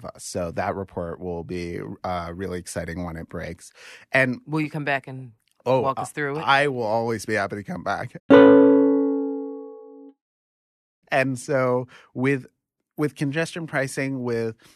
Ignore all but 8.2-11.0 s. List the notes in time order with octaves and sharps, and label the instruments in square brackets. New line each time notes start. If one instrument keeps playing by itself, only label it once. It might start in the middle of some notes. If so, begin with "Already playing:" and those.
[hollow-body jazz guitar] C#4 A4 B4